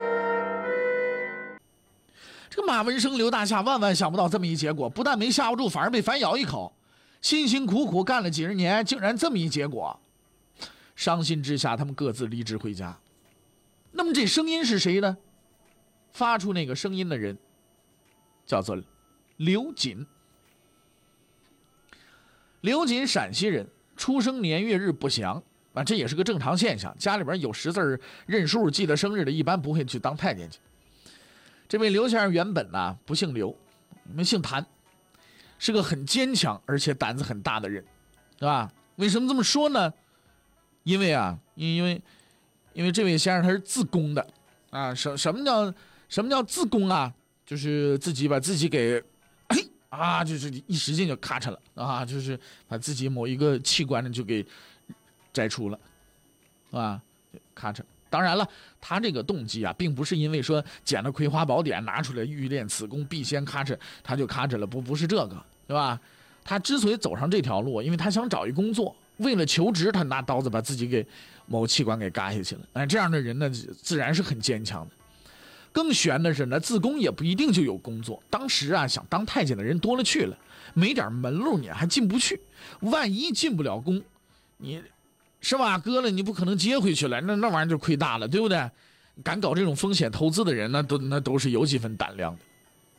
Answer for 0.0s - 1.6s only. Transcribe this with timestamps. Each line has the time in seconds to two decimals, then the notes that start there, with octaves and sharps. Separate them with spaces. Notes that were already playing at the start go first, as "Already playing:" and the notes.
Already playing: G2 E3 G3 C4 A#4
0.62 F#2 D#3 G#3 C4 B4